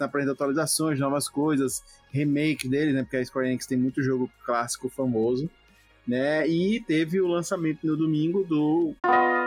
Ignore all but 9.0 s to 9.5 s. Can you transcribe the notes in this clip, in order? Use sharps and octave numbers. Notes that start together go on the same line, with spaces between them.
B3 F4 D#5